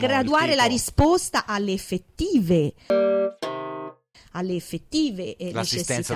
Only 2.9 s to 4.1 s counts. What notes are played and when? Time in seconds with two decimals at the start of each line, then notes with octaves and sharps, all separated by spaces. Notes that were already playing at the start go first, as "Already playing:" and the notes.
Already playing: G3 A#3
3.42 C3 D#3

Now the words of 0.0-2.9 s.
Graduare la risposta alle effettive,